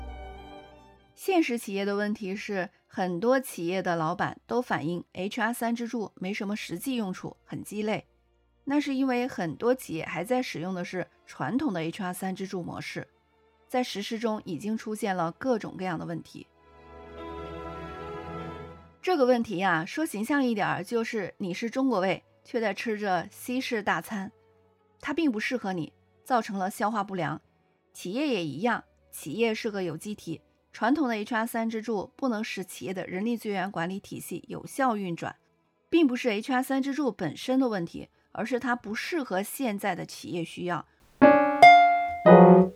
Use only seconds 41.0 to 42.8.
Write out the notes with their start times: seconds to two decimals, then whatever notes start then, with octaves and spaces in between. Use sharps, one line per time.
41.22 C#4 D4
41.62 F5
42.26 F3 F#3 G#4 B4 D#5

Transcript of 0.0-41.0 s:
现实企业的问题是，很多企业的老板都反映 HR 三支柱没什么实际用处，很鸡肋。那是因为很多企业还在使用的是传统的 HR 三支柱模式，在实施中已经出现了各种各样的问题。这个问题呀，说形象一点儿，就是你是中国胃，却在吃着西式大餐，它并不适合你，造成了消化不良。企业也一样，企业是个有机体，传统的 HR 三支柱不能使企业的人力资源管理体系有效运转，并不是 HR 三支柱本身的问题，而是它不适合现在的企业需要。